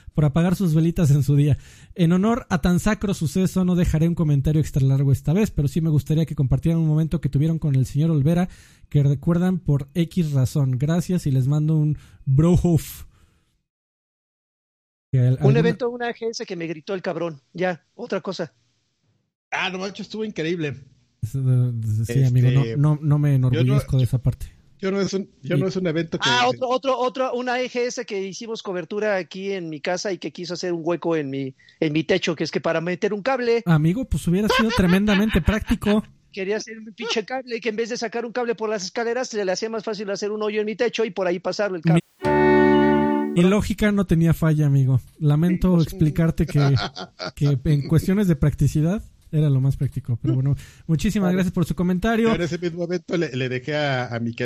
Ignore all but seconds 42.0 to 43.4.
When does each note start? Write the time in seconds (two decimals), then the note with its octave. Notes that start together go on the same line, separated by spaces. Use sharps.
42.25 D2 D4 F#4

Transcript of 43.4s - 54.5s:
Mi lógica no tenía falla, amigo. Lamento explicarte que, que en cuestiones de practicidad era lo más práctico. Pero bueno, muchísimas gracias por su comentario. En ese mismo momento le, dejé a, a